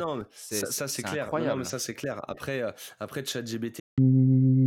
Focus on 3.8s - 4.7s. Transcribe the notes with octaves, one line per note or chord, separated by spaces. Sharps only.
C3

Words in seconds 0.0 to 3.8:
ah non, ça, c'est clair. Non, mais ça c'est clair. Après, euh, après ChatGPT,